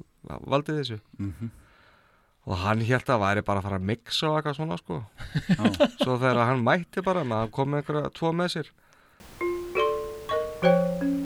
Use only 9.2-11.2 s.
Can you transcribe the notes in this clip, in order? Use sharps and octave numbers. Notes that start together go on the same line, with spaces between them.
F4
F#4 A4 D5 C6
A#4 D#5 C#6
F3 F#4 C5 C#5 G5
C#4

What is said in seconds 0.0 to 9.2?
valdið þessu. Mhm. og hann held að væri bara að fara að mixa og eitthvað svona sko. Svo þegar hann mætti bara með að hann kom með einhverja tvo með sér.